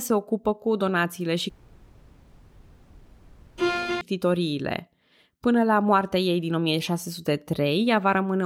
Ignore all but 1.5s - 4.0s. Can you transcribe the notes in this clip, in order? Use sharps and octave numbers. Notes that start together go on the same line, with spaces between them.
F4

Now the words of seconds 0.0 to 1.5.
se ocupă cu donațiile și